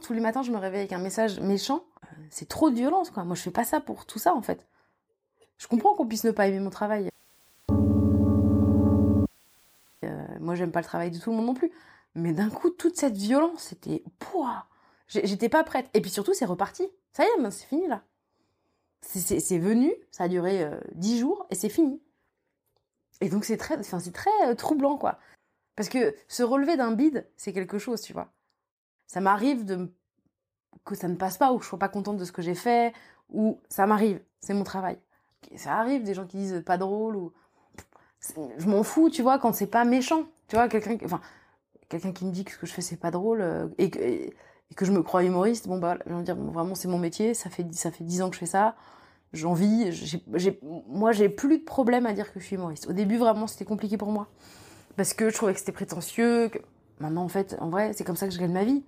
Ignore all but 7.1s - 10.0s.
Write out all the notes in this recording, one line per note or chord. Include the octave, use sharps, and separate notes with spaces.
F2 G#2 G#3 A3 C#4 D4